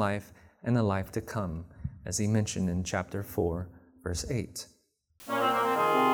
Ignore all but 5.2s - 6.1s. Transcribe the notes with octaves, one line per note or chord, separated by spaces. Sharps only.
A#2 A#3 C#4
A#2 C4
A#3
F3 C4
D#3 F4 G#4
C3